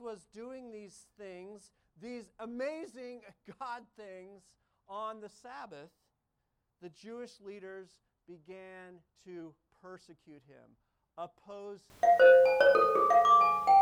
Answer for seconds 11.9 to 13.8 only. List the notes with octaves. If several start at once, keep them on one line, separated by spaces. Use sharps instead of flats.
F5
C5
G#5
C#5
A4
G#4
F5
D6
G#5
G5